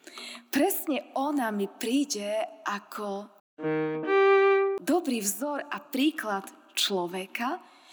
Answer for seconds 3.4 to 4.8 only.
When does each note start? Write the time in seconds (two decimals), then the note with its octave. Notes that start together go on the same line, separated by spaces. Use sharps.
3.60 D#3
4.06 G4